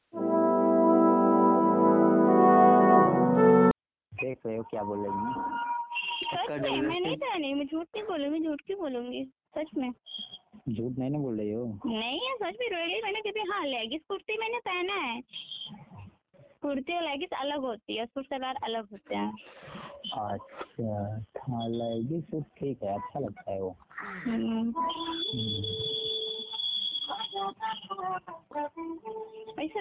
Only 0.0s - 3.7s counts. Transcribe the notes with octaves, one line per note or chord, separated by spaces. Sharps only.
A2 G3 B3 E4
E4
A2 E3 G3 B3
F#4
F#2 C#3 F#3 B3
A4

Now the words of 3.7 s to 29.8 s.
देख रहे हो क्या बोल रही हूँ सच में मैं नहीं पहनी मैं झूठ नहीं बोलूँगी झूठ क्यों बोलूँगी? सच में। झूठ नहीं ना बोल रही हो? नहीं है सच में रोड़ी मैंने कभी हाँ लेगिस कुर्ती मैंने पहना है। कुर्ती और लेगिस अलग होती है सूट सलवार अलग होते हैं। अच्छा हाँ लेगी सूट ठीक है अच्छा लगता है वो। हम्म। वैसे